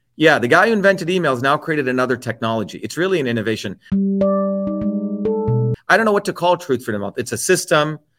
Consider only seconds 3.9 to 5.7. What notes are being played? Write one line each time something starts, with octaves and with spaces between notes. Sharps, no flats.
G3
D5
D#4
G#3
A4
B2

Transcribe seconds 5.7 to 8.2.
I don't know what to call Truth for Freedom Health. It's a system,